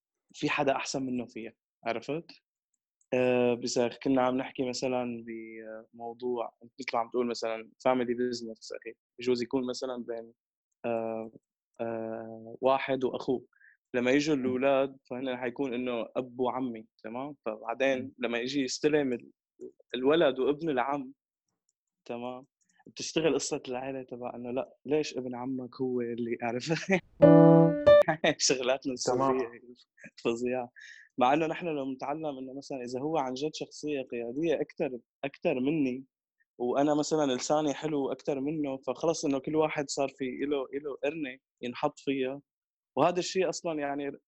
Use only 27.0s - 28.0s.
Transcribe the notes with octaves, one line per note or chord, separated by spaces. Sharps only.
E3 D4
D5